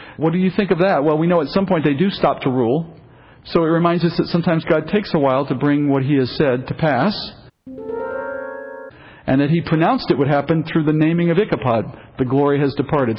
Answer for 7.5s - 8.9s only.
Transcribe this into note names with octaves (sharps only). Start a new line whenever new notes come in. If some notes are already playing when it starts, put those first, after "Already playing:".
C4
A4
A#4
C5
C#5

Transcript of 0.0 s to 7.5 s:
What do you think of that? Well, we know at some point they do stop to rule. So it reminds us that sometimes God takes a while to bring what He has said to pass,